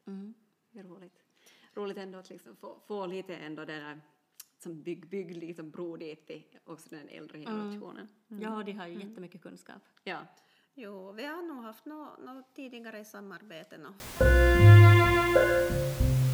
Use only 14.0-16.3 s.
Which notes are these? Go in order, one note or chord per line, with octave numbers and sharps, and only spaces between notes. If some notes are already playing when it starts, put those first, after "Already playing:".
B1 F4 C5
G#2 C#4
A#1
C5 D5
C#3
C3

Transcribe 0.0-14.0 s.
Mm. Det är roligt. Roligt ändå att liksom få, få lite ändå det där som bygg, bygg liksom bro dit till också den äldre mm. generationen. Mm. Ja, de har ju mm. jättemycket kunskap. Ja. Jo, vi har nog haft något no, tidigare samarbete no,